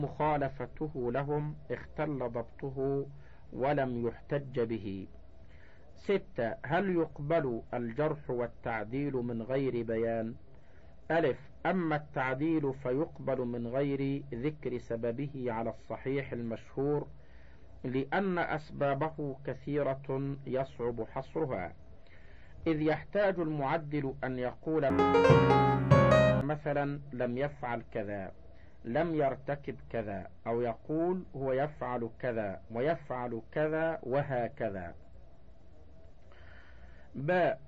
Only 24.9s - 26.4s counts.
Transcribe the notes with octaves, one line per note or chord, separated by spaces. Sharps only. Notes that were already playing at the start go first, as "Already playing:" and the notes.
Already playing: F#1 F#2 C#3 F3
G#4
A#4
C5
C2 C3 F#3 C#4 A#4
G#4
C2 C3 F3 G#3 C4 C#5
D#5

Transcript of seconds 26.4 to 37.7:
مثلا لم يفعل كذا. لم يرتكب كذا أو يقول هو يفعل كذا ويفعل كذا وهكذا. باء